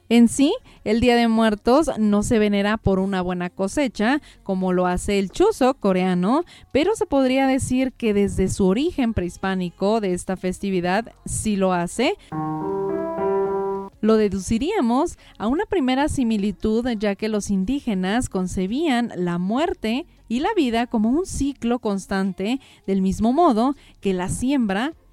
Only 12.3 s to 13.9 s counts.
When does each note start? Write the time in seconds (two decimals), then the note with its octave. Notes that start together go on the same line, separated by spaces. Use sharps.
12.32 D#3
12.61 G3
12.89 E4
13.18 G3
13.46 G3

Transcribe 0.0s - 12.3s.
En sí, el Día de Muertos no se venera por una buena cosecha, como lo hace el chuzo coreano, pero se podría decir que desde su origen prehispánico de esta festividad sí lo hace.